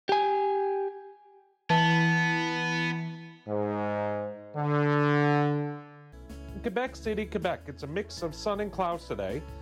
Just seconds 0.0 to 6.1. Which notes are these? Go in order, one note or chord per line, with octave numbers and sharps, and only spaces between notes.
G4 G#5
E3 B3 A5
G#2
D3